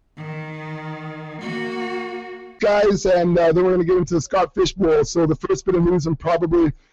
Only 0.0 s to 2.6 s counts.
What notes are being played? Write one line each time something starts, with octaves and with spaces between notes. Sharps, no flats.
D#3
A#3 F#4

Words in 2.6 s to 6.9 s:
guys, and uh, then we're going to get into the Scott Fish Bowl. So the first bit of news, and probably,